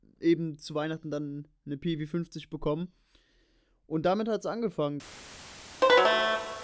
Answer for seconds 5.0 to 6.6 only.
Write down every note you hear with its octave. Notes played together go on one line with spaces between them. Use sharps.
C5
B4
F#3
A3